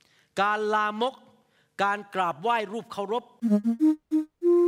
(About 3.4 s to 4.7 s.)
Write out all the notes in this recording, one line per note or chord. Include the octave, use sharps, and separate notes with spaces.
A#3
G#3
A#3
D#4
D#4
F4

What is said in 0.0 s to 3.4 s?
การลามกการกราบไหว้รูปเคารพ